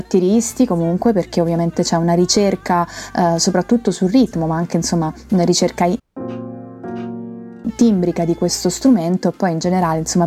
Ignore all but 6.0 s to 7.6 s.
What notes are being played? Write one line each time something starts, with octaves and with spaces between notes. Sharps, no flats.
A#2 F#3 C4
A#2 F#3 A#3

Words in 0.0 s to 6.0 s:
batteristi comunque perché ovviamente c'è una ricerca eh, soprattutto sul ritmo ma anche insomma una ricerca